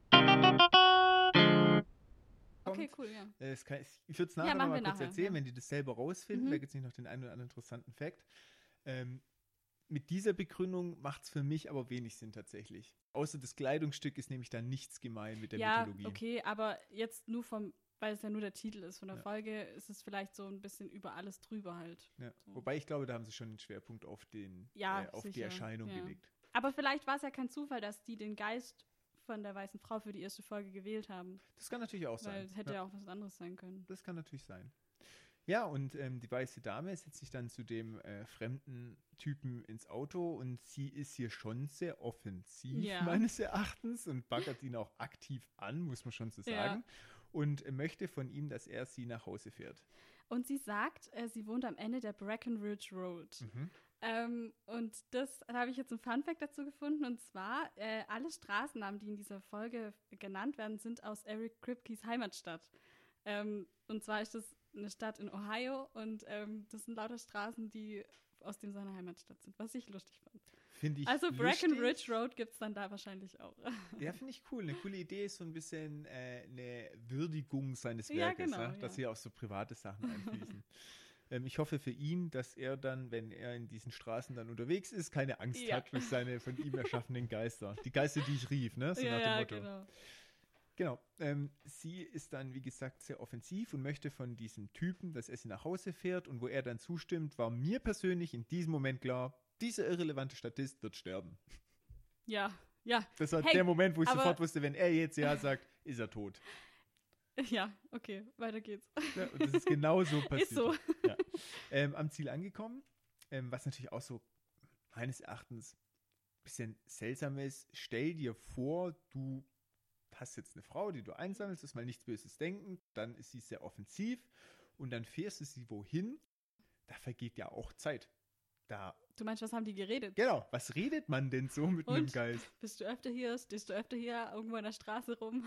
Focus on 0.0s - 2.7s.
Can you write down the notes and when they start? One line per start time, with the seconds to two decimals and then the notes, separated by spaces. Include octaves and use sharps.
0.13 C3 D#3 G3 F4
0.28 G4
0.44 F#4
0.59 F4
0.74 F#4
1.35 D3 F3 G#3